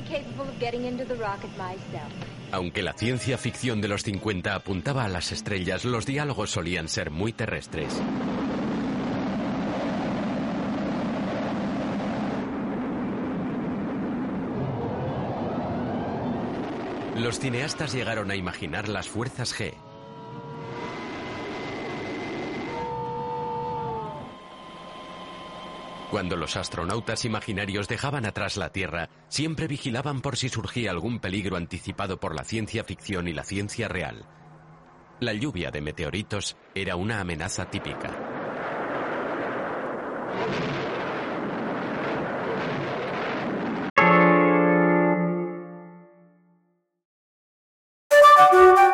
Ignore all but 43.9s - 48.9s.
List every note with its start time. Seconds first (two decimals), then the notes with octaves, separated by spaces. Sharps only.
43.98 F3 D4 G#4 A4 C#5
48.11 D5
48.23 D6
48.37 F#5
48.52 F#4
48.76 G5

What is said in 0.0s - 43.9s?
capable of getting into the rocket myself. Aunque la ciencia ficción de los 50 apuntaba a las estrellas, los diálogos solían ser muy terrestres. Los cineastas llegaron a imaginar las fuerzas G. Cuando los astronautas imaginarios dejaban atrás la Tierra, siempre vigilaban por si surgía algún peligro anticipado por la ciencia ficción y la ciencia real. La lluvia de meteoritos era una amenaza típica.